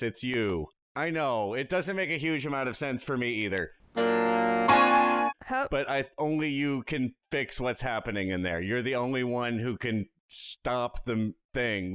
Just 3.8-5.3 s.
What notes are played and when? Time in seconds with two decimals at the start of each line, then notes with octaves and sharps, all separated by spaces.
3.97 A#2 F#3 A#3 D4
4.68 A#3 C4 D4 F4 G#5 C#6